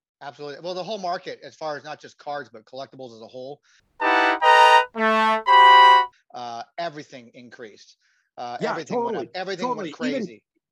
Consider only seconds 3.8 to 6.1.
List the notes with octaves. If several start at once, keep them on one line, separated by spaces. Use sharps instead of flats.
D#4 E4 G4 B4 F#5 A5
A4 B4 D#5 G5 A#5
A3
F#4 G4 C5 B5